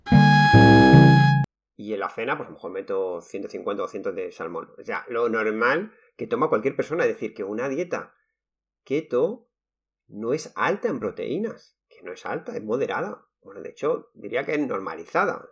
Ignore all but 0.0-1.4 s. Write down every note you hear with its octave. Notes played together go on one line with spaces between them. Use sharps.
D3 G3 A#3 G#5
C2 A2 F#3
C#3 E3 G3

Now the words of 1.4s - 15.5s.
Y en la cena, pues a lo mejor meto 150 o 200 de salmón. O sea, lo normal que toma cualquier persona. Es decir, que una dieta keto no es alta en proteínas, que no es alta, es moderada. Bueno, de hecho, diría que es normalizada.